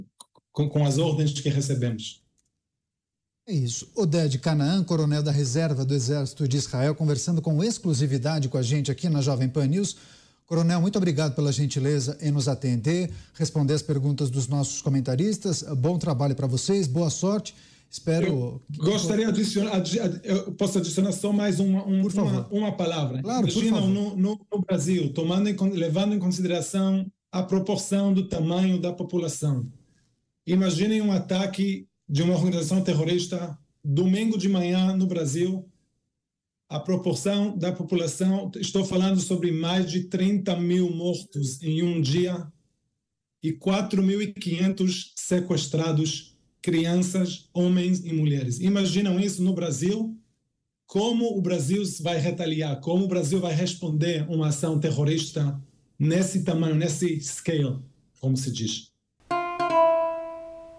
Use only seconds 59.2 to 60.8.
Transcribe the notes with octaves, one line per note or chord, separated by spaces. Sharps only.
F4
F4
E4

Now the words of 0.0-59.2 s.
com, com as ordens que recebemos. É isso. Oded Canaan, coronel da reserva do Exército de Israel, conversando com exclusividade com a gente aqui na Jovem Pan News. Coronel, muito obrigado pela gentileza em nos atender, responder as perguntas dos nossos comentaristas. Bom trabalho para vocês, boa sorte. Espero. Gostaria de adicionar, eu posso adicionar só mais uma, um, uma, uma, palavra. Claro, Imagina no, no, no, Brasil, tomando em, levando em consideração a proporção do tamanho da população. Imaginem um ataque de uma organização terrorista domingo de manhã no Brasil, a proporção da população, estou falando sobre mais de 30 mil mortos em um dia e 4.500 sequestrados, crianças, homens e mulheres. Imaginam isso no Brasil? Como o Brasil vai retaliar? Como o Brasil vai responder uma ação terrorista nesse tamanho, nesse scale, como se diz?